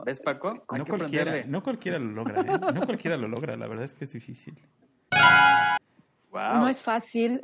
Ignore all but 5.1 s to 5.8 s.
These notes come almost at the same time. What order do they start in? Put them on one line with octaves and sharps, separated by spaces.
F#5 G#5 F5 B5